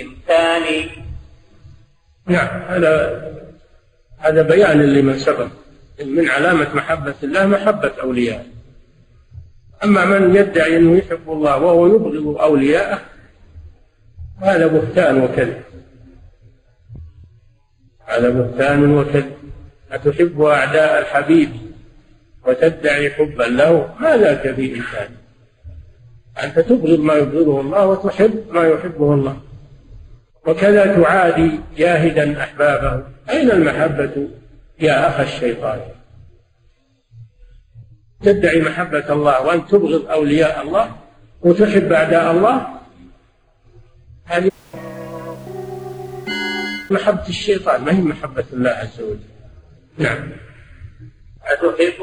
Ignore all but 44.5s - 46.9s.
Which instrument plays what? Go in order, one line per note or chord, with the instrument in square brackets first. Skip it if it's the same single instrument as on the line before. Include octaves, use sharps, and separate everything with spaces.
[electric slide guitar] C3 G3 D#5 [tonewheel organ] E4 B4 C#5
[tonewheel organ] F#4 G4
[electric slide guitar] G#3 D4 A#5 [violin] F#6 G#6 [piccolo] C7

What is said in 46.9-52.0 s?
محبة الشيطان ما هي محبة الله عز وجل؟ نعم. أتحب